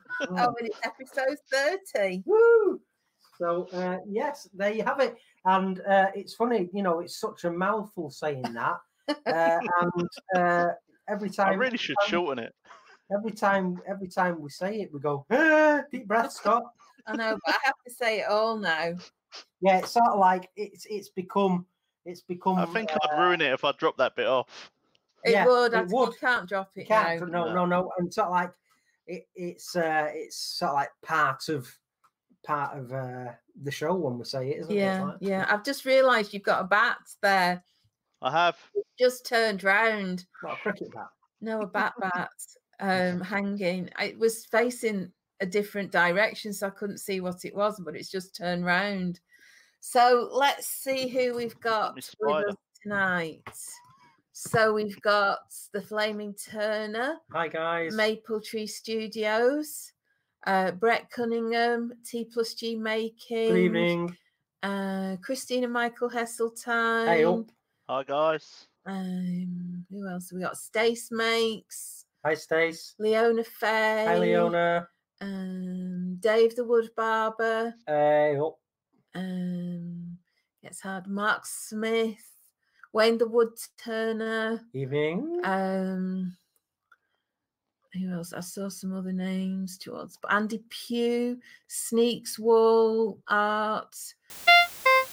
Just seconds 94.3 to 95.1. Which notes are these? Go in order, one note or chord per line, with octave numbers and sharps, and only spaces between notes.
F5
C5